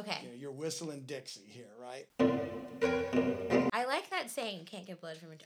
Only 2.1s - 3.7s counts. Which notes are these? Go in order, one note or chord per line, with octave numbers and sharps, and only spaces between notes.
F2 A2 D3
A#4 B4 C#5 G5 G#5
F#2 B2
C#2 F3 G3 G#3 A#3 B3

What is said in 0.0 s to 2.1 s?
Okay. You know, you're whistling Dixie here, right?